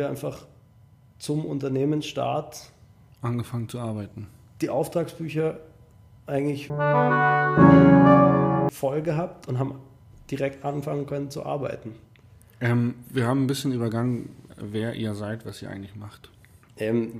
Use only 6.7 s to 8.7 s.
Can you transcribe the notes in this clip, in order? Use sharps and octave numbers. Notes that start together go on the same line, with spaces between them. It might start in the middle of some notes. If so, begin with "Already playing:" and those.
Already playing: D3
D4
B3
F#4
E2 C#3 F#3 C#4 C#5
D5